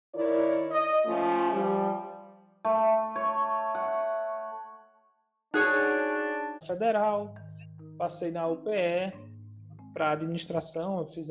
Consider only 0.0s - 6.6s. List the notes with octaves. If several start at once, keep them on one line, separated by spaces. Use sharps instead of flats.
D#3 E4 A#4 C#5 D5
D#5
F3 A3 C#4 F4
F3 G3
A3
C#5
F#5
D4 D#4 F#4 G#4 C#5 F#6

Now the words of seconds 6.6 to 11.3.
Federal, passei na UPE para administração, eu fiz